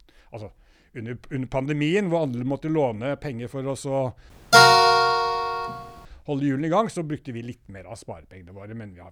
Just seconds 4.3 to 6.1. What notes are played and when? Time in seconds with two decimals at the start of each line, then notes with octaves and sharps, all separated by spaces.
4.53 F#4 A#4 F5